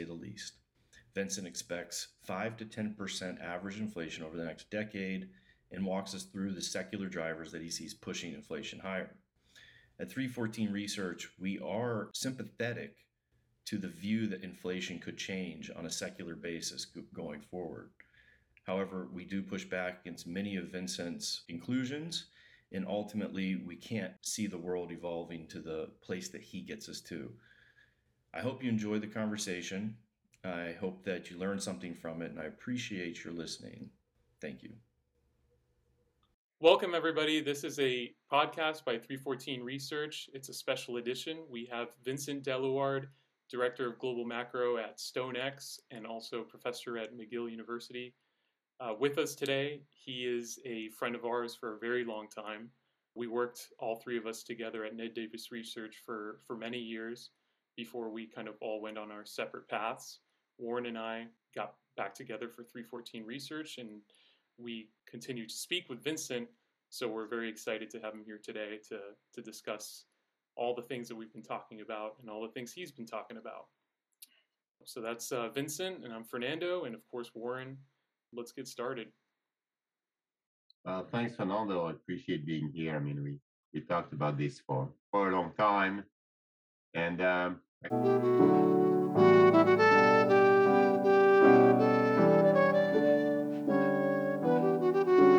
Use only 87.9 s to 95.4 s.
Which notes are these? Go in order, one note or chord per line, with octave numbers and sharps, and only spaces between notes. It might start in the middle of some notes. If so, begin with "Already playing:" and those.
Already playing: B2 A3 E4
G4
F#4
D3 F#3 A3 E4
A2 E3 G3 B3 F#4
E4
F#4
A4
B2 G3 D4
G4
C#3 G3 B3
G4
B2 G3 C#4 E4
A4
E3 G3 D4
D5
C#5
D5
D3 A3 D4
D3 G3 C#4 C#5
E3 B3 D4 B4
G4
F#4
G4
F#4
D3 G3 C#4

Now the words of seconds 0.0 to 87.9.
the least. Vincent expects 5 to 10% average inflation over the next decade and walks us through the secular drivers that he sees pushing inflation higher. At 314 Research, we are sympathetic to the view that inflation could change on a secular basis going forward. However, we do push back against many of Vincent's inclusions, and ultimately, we can't see the world evolving to the place that he gets us to. I hope you enjoy the conversation. I hope that you learned something from it, and I appreciate your listening. Thank you. Welcome, everybody. This is a podcast by 314 Research. It's a special edition. We have Vincent Deluard, Director of Global Macro at StoneX and also professor at McGill University, uh, with us today. He is a friend of ours for a very long time. We worked, all three of us, together at Ned Davis Research for, for many years before we kind of all went on our separate paths. Warren and I got back together for 314 research and we continue to speak with Vincent. So we're very excited to have him here today to, to discuss all the things that we've been talking about and all the things he's been talking about. So that's uh, Vincent, and I'm Fernando, and of course, Warren. Let's get started. Uh, thanks, Fernando. I appreciate being here. I mean, we, we talked about this for, for a long time. And um, I